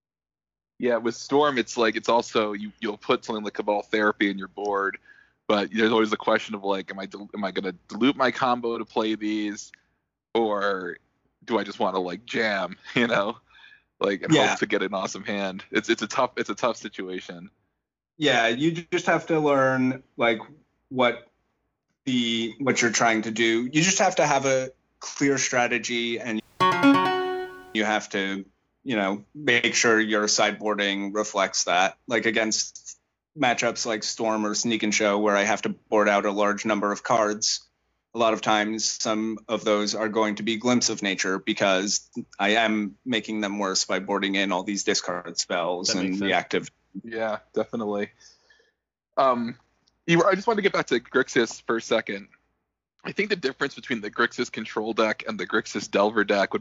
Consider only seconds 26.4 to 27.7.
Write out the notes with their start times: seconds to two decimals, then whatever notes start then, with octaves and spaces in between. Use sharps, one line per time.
26.60 F#3
26.72 F3
26.83 C#4
26.94 F#3
27.05 F#4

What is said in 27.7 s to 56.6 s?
you have to you know make sure your sideboarding reflects that like against matchups like storm or sneak and show where i have to board out a large number of cards a lot of times some of those are going to be glimpse of nature because i am making them worse by boarding in all these discard spells and sense. reactive Yeah, definitely. Um, you, I just wanted to get back to Grixis for a second. I think the difference between the Grixis control deck and the Grixis Delver deck would